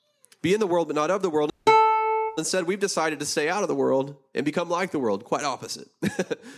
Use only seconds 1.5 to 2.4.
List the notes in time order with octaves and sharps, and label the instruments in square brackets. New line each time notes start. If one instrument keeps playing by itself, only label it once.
[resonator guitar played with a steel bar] A4